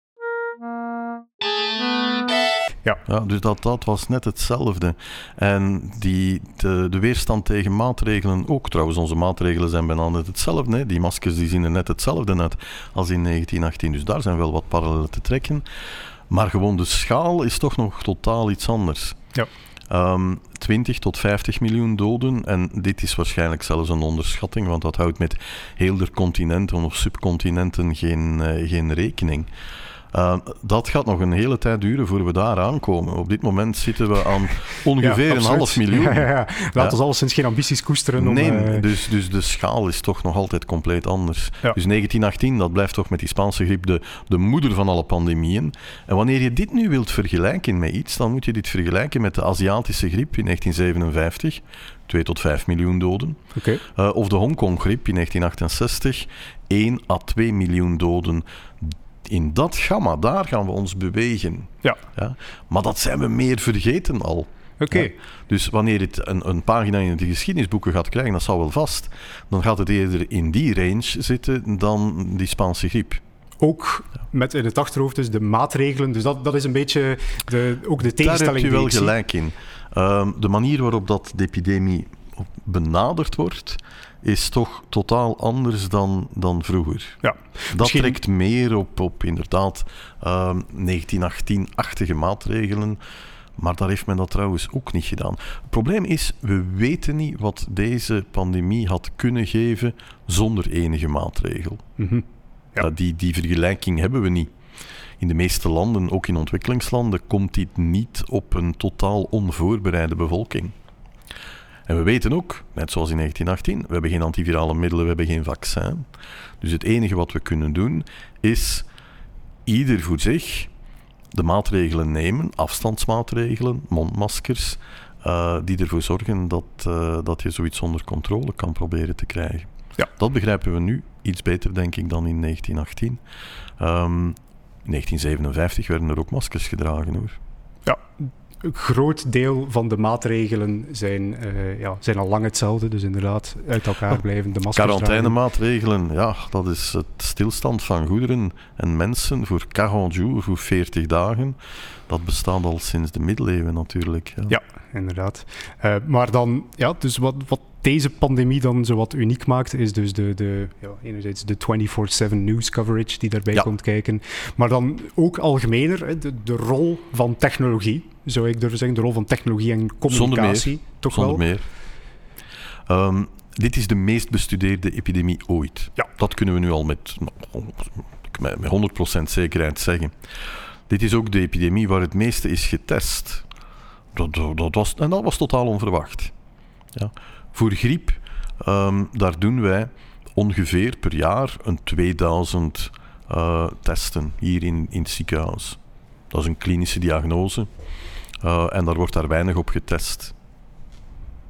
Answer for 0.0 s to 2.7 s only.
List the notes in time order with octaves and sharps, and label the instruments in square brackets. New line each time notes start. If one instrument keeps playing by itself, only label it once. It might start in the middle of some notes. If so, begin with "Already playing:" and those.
[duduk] A#4
A#3
[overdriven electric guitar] A3 A5 [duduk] G#4
[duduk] B3
[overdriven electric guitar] A4 [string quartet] E5 F#5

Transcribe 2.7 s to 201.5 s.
Ja. ja dus dat, dat was net hetzelfde. En die, de, de weerstand tegen maatregelen ook. Trouwens, onze maatregelen zijn bijna net hetzelfde. Hè. Die maskers die zien er net hetzelfde uit als in 1918. Dus daar zijn wel wat parallellen te trekken. Maar gewoon de schaal is toch nog totaal iets anders. Ja. Um, 20 tot 50 miljoen doden. En dit is waarschijnlijk zelfs een onderschatting, want dat houdt met heel de continenten of subcontinenten geen, uh, geen rekening. Uh, dat gaat nog een hele tijd duren voor we daar aankomen. Op dit moment zitten we aan ongeveer ja, een half miljoen. Ja, ja, ja. Laat ons sinds geen ambities koesteren. Nee, om, uh... dus, dus de schaal is toch nog altijd compleet anders. Dus 1918, dat blijft toch met die Spaanse griep de, de moeder van alle pandemieën. En wanneer je dit nu wilt vergelijken met iets, dan moet je dit vergelijken met de Aziatische griep in 1957. 2 tot 5 miljoen doden. Okay. Uh, of de Hongkong-griep in 1968. 1 à 2 miljoen doden. In dat gamma, daar gaan we ons bewegen. Ja. ja? Maar dat zijn we meer vergeten al. Oké. Okay. Ja? Dus wanneer het een, een, pagina in de geschiedenisboeken gaat krijgen, dat zal wel vast, dan gaat het eerder in die range zitten dan die Spaanse griep. Ook met in het achterhoofd dus de maatregelen. Dus dat, dat is een beetje de, ook de tegenstelling. Daar heb je wel gelijk in. Um, de manier waarop dat de epidemie benaderd wordt, is toch totaal anders dan, dan vroeger. Ja, dat misschien... trekt meer op, op inderdaad um, 1918-achtige maatregelen. Maar daar heeft men dat trouwens ook niet gedaan. Het probleem is, we weten niet wat deze pandemie had kunnen geven zonder enige maatregel. Mm -hmm. ja. die, die vergelijking hebben we niet. In de meeste landen, ook in ontwikkelingslanden, komt dit niet op een totaal onvoorbereide bevolking. En we weten ook, net zoals in 1918, we hebben geen antivirale middelen, we hebben geen vaccin. Dus het enige wat we kunnen doen is ieder voor zich de maatregelen nemen, afstandsmaatregelen, mondmaskers, uh, die ervoor zorgen dat, uh, dat je zoiets onder controle kan proberen te krijgen. Ja. Dat begrijpen we nu iets beter, denk ik, dan in 1918. Um, 1957 werden er ook maskers gedragen hoor. Ja, groot deel van de maatregelen zijn, uh, ja, zijn al lang hetzelfde. Dus inderdaad, uit elkaar blijven de maskers Quarantainemaatregelen, ja, dat is het stilstand van goederen en mensen voor 40 jours, voor 40 dagen. Dat bestaat al sinds de middeleeuwen natuurlijk. Ja, ja inderdaad. Uh, maar dan, ja, dus wat, wat deze pandemie dan zo wat uniek maakt, is dus de, de ja, enerzijds de 24-7 news coverage die daarbij ja. komt kijken. Maar dan ook algemener de, de rol van technologie, zou ik durven zeggen. De rol van technologie en communicatie. Zonder meer. Toch Zonder wel? meer. Um, dit is de meest bestudeerde epidemie ooit. Ja. Dat kunnen we nu al met, met 100% zekerheid zeggen. Dit is ook de epidemie waar het meeste is getest. Dat, dat, dat was, en dat was totaal onverwacht. Ja. Voor griep, um, daar doen wij ongeveer per jaar een 2000 uh, testen hier in, in het ziekenhuis. Dat is een klinische diagnose uh, en daar wordt daar weinig op getest.